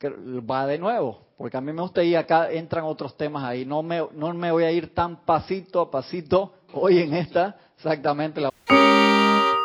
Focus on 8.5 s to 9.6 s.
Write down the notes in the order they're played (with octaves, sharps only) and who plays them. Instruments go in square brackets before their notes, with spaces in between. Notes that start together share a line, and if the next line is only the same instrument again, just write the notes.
[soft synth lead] G#3 [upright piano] C#4 C#7 [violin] G4 A#4 [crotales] D#6